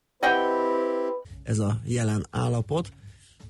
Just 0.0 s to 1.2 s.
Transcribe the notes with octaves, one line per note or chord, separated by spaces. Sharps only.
C4 E4 G4 B4 D#5 F#5 G5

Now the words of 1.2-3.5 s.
ez a jelen állapot.